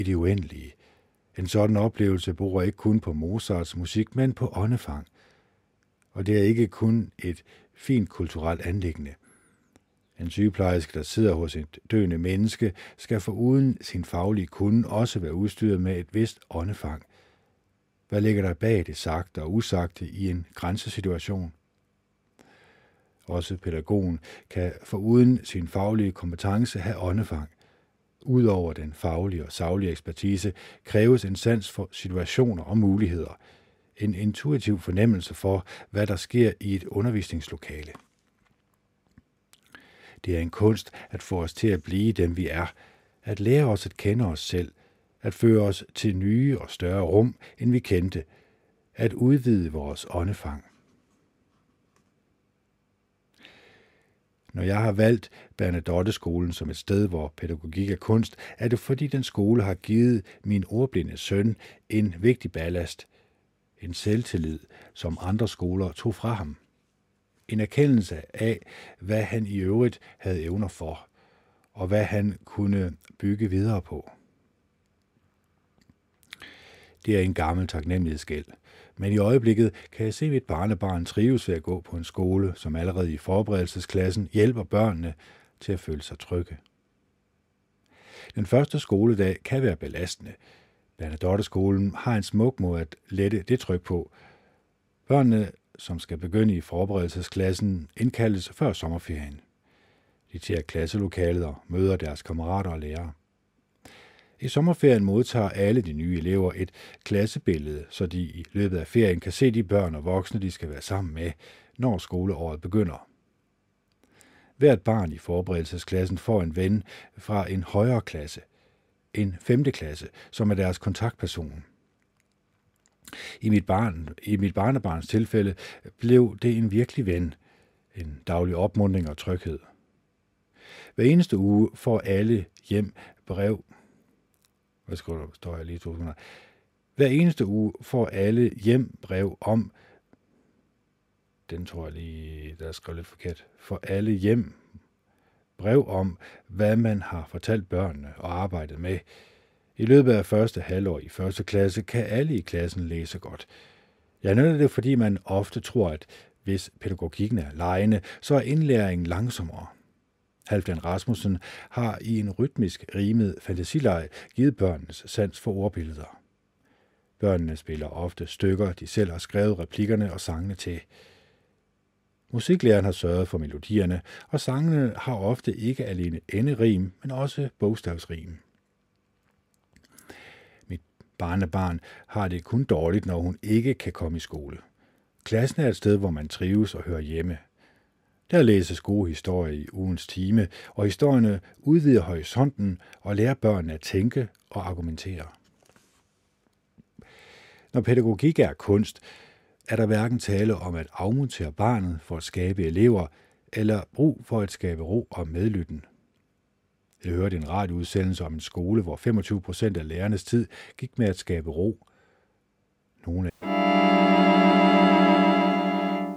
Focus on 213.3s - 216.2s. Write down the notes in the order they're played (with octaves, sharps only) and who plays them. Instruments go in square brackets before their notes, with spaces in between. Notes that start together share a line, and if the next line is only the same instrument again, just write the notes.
[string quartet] F#3 G3 D4 E4 G#4 F5